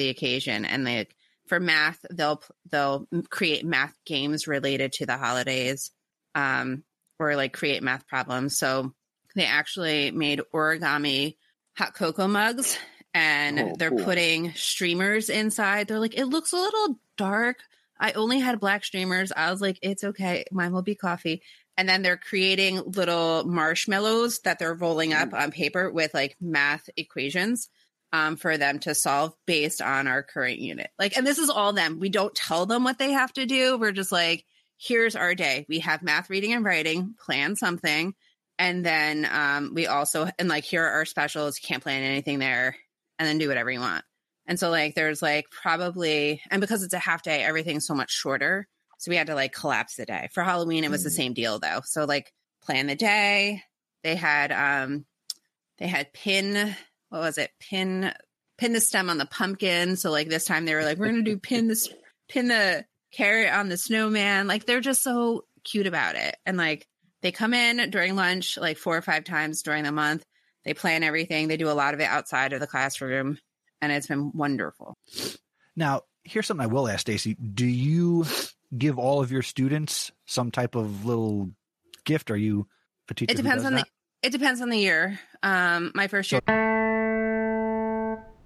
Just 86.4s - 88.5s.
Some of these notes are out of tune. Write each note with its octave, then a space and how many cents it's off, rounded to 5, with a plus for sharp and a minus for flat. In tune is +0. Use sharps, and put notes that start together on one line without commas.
A3 +10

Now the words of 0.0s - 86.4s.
the occasion and they for math they'll they'll create math games related to the holidays um or like create math problems. So they actually made origami hot cocoa mugs and Oh, they're cool. putting streamers inside. They're like, it looks a little dark. I only had black streamers. I was like, it's okay. Mine will be coffee. And then they're creating little marshmallows that they're rolling up on paper with like math equations um, for them to solve based on our current unit. Like, and this is all them. We don't tell them what they have to do. We're just like, here's our day. We have math, reading, and writing. Plan something. And then um, we also, and like, here are our specials. You can't plan anything there. And then do whatever you want. And so, like, there's like probably, and because it's a half day, everything's so much shorter. So we had to like collapse the day. For Halloween, it was the same deal though. So, like, plan the day. They had, um, they had pin, what was it? Pin, pin the stem on the pumpkin. So, like, this time they were like, we're going to do pin this, pin the carrot on the snowman. Like, they're just so cute about it. And like, they come in during lunch like four or five times during the month. They plan everything. They do a lot of it outside of the classroom, and it's been wonderful. Now, here's something I will ask Stacy. Do you give all of your students some type of little gift? Are you a teacher? It depends on that? the. It depends on the year. Um, my first year.